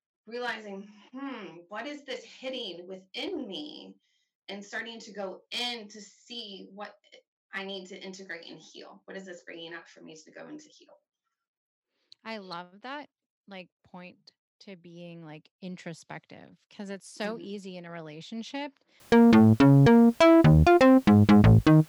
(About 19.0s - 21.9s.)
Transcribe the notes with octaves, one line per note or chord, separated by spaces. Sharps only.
A#3
A2
C#3
A#3
E4
D#2
F4
C4
G#2
G#2
A1
D#3